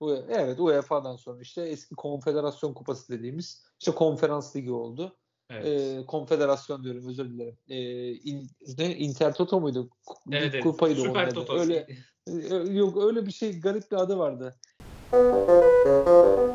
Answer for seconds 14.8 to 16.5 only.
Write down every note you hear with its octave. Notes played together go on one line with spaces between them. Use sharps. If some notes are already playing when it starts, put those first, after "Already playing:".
B3
G2
F3
B4
C#3
F3
G2
B3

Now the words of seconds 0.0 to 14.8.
Evet UEFA'dan sonra işte eski konfederasyon kupası dediğimiz işte konferans ligi oldu. Evet. E, konfederasyon diyorum özür dilerim. E, in, ne Inter Toto muydu? Evet, evet. Kupaydı Süper Toto. Öyle e, yok öyle bir şey garip bir adı vardı.